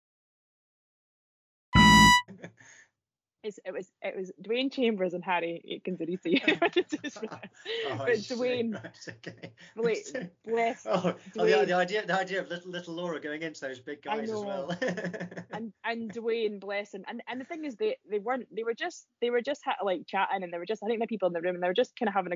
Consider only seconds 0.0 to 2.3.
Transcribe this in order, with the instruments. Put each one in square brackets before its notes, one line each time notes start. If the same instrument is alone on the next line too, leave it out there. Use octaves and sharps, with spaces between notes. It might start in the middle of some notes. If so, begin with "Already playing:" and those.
[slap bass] A1 G#3 [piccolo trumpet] B5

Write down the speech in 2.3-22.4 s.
Um, it's, it was it was Dwain Chambers and Harry Aikines-Aryeetey. oh, but Dwain, right, okay. Wait, oh, bless. Oh, Dwain, oh the, the, idea the idea of little little Laura going into those big guys as well. and and Dwain, bless him. And and the thing is, they they weren't. They were just they were just like chatting, and they were just. I think the people in the room, and they were just kind of having a